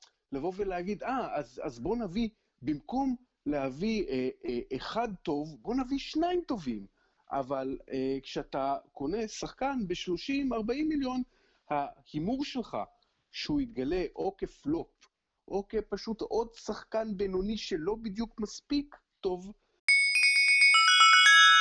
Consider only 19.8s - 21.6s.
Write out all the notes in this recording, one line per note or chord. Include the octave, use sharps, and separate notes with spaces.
C#7
D#7
C#7
C#7
C#7
C#7
E6
F#6
E6
F#6
G#6